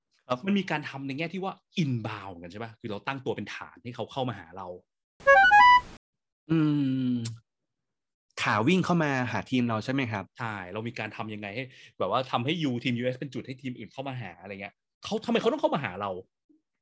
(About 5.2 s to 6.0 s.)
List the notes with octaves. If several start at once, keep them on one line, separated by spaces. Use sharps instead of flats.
C#5
G5
F#6
G#5
B5